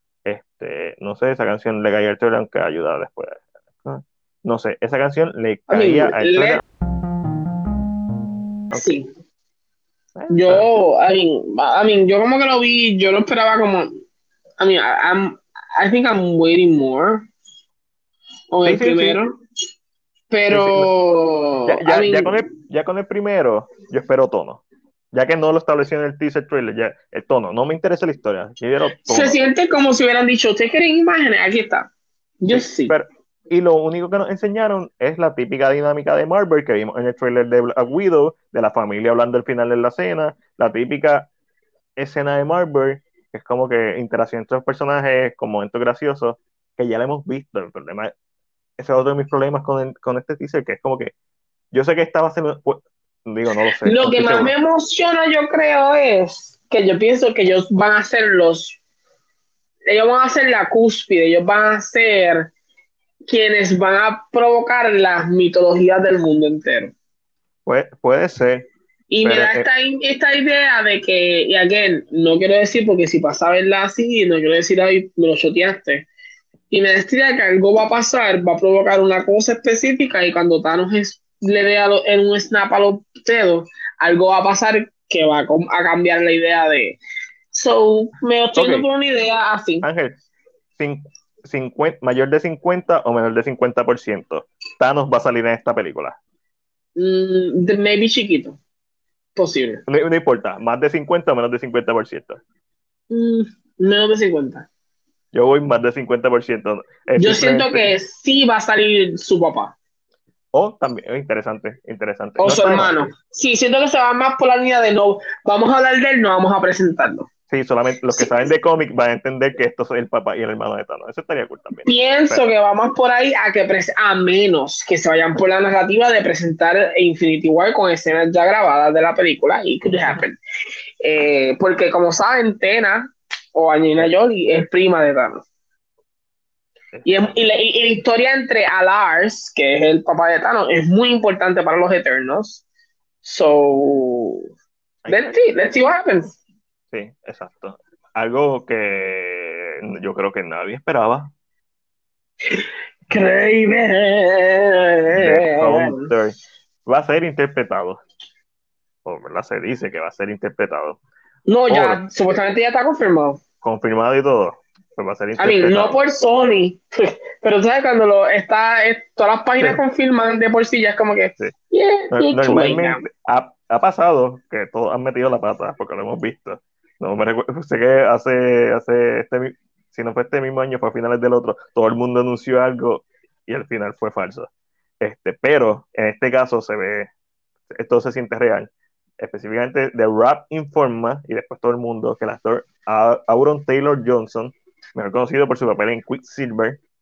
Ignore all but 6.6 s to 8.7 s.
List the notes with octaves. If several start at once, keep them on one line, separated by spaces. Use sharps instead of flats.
C2 F3
F3
A#2 D#3
F3
C2 G#3
A#2